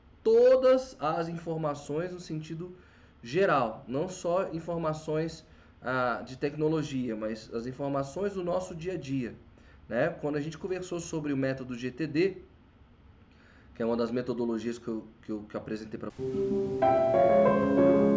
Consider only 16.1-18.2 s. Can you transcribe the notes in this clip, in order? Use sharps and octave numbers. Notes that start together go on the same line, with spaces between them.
C3
G3
G3
C3
A#2 E5 G5
A#2
F3 C#5 F5
G#3 C#5
C#3 C5
C#3
F3 C#5
G#3